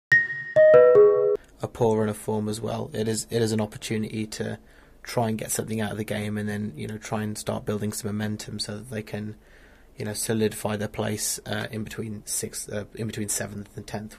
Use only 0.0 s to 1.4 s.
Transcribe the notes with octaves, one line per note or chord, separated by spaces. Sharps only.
A#6
D#5
B4
G#4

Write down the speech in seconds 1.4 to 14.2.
a poor run of form as well, it is it is an opportunity to try and get something out of the game, and then you know try and start building some momentum so that they can you know solidify their place uh, in between sixth, uh, in between seventh and tenth,